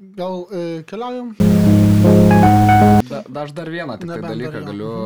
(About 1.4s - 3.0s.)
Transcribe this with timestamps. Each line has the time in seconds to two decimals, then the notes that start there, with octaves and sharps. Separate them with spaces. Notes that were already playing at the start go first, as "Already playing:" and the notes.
Already playing: G#2 F3 G#3 D#5
1.66 G#2
2.04 F3 G#3
2.31 G#5
2.43 G#2 F#5
2.69 F#5
2.81 G#3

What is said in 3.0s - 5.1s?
Da, da, aš dar vieną tik tai dar dalyką vieną. galiu